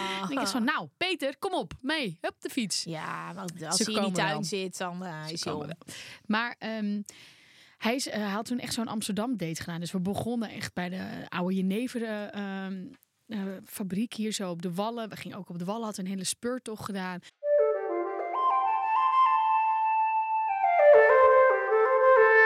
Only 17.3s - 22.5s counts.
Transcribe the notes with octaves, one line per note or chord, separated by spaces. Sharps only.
D5
A4
G4
F4
G4
F5
C6
G5
A5
A5
C6
C6
A5
G5
F5
D5
A4
C5
C5
G4
A4
C5
C5
A4